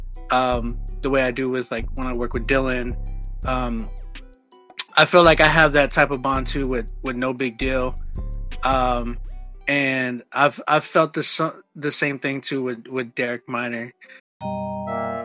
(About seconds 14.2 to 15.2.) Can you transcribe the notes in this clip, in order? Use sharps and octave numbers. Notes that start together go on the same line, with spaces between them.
F#2 B2 G3 D#5 G5 A#5
A#2 A#3 E5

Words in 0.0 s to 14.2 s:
um, the way I do with like when I work with Dylan. Um, I feel like I have that type of bond too with with no big deal. Um, and I've I've felt the the same thing too with with Derek Minor.